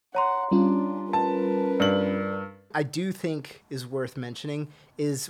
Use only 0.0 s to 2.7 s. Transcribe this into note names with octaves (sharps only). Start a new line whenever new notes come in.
C#5 F#5 A#5 C6
G3 C#4 D4 F4
A#4 B4 A5
G2 D5 F#7